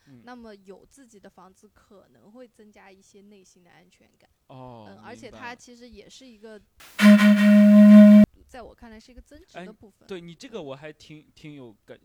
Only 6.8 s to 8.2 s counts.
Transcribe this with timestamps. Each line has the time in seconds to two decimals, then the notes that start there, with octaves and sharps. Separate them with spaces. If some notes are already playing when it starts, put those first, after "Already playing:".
7.01 G#3
7.18 G#3
7.36 G#3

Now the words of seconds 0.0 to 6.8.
嗯。那么有自己的房子可能会增加一些内心的安全感，哦，嗯，而且它其实也是一个，